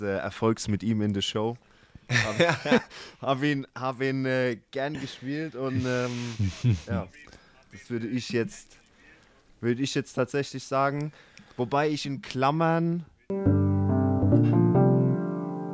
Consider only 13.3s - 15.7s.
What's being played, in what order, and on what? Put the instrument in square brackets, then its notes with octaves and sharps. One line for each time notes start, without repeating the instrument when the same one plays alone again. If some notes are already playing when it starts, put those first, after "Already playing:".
Already playing: [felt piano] G3
[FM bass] G2 [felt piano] D3
[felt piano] C3
[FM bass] G2
[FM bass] A#2 [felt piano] D3
[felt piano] F3
[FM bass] C3 [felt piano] G3